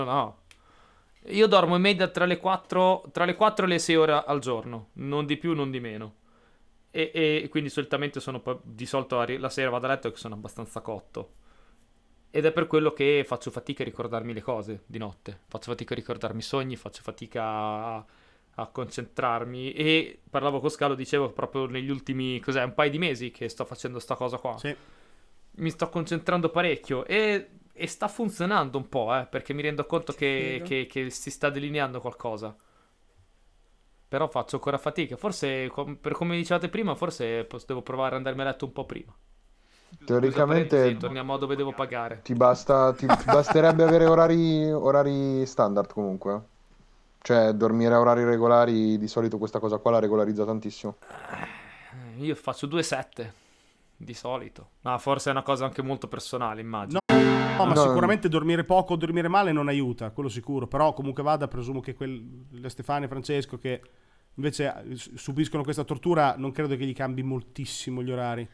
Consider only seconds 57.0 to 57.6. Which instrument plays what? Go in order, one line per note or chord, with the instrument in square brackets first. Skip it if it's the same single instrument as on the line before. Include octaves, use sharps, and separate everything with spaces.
[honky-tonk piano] C2 C3 A3